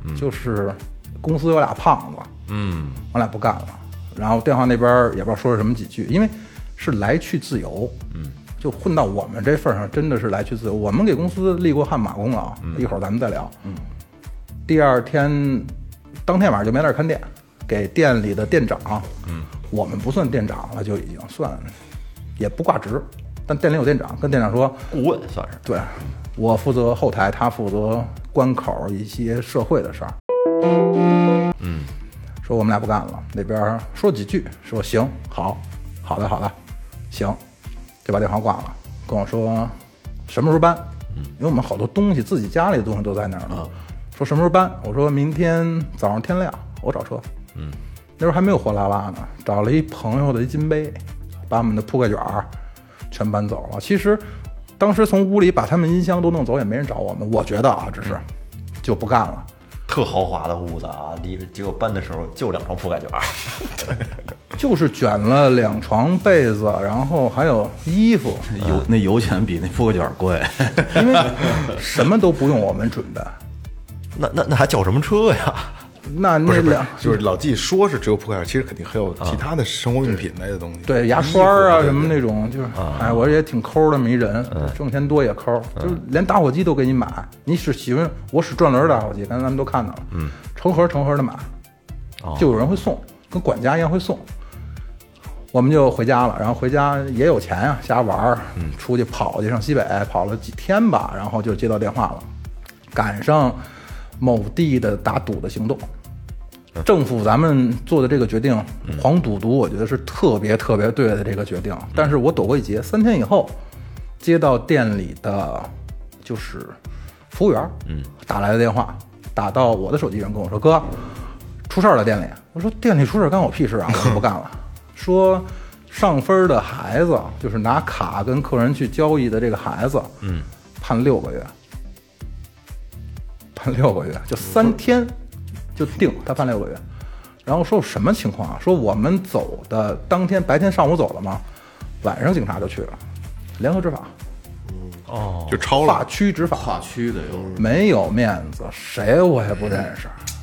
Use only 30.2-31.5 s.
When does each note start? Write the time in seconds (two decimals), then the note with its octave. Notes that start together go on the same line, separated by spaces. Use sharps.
30.29 B4
30.46 E4
30.62 F3 B4
30.79 G4
30.96 F3 D4
31.11 D4
31.28 B4